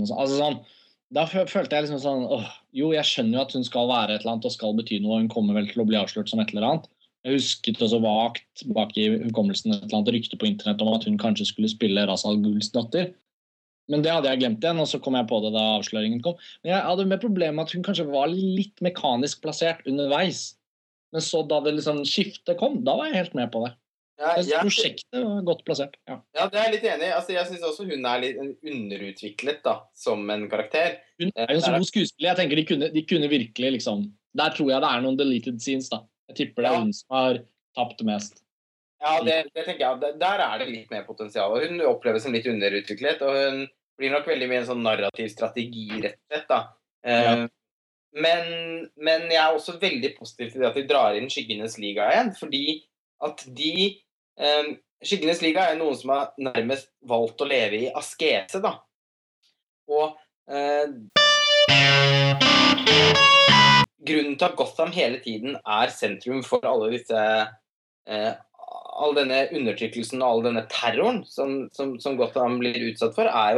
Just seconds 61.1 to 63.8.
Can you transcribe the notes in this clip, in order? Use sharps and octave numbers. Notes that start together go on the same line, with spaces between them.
D5
C#3
C4 D4
D#3 A3
C#5
C#2 B4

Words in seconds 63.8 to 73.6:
grunnen til at Gotham hele tiden er sentrum for alle disse eh, all denne undertrykkelsen og all denne terroren som, som, som Gotham blir utsatt for, er